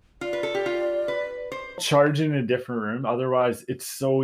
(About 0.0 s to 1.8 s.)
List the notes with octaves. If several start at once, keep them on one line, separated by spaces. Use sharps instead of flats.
F4 D5
B4
A4
G4
F4
B4
C5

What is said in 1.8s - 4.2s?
charge in a different room. Otherwise, it's so